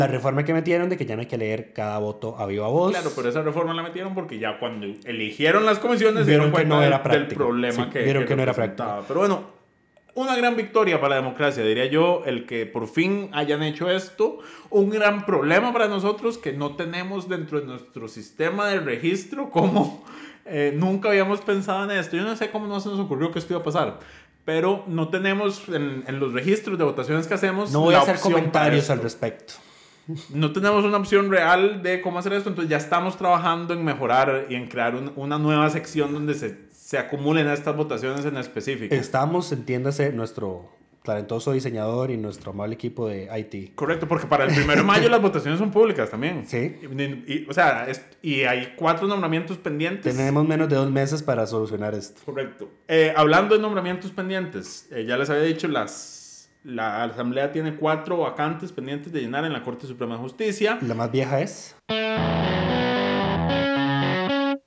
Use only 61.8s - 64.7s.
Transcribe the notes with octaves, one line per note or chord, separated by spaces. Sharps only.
A3
E2
F#3
B3
G3
E2
C#4
C#3
F#3
C#4